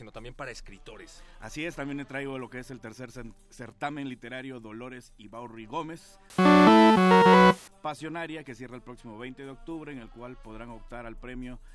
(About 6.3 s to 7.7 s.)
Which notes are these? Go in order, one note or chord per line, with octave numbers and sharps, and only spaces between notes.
F#3
D4
A3 E4
F#3
A#4
F#3
B4